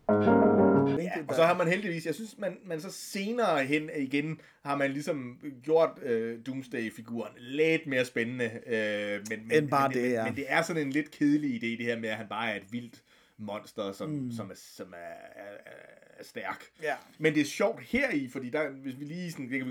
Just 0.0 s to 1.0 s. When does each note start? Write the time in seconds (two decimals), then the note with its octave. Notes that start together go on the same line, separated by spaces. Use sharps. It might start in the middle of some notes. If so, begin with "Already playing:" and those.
0.09 G#2
0.25 G3 A#3 C#4
0.42 G#2
0.58 G3 A#3 C#4
0.74 C#3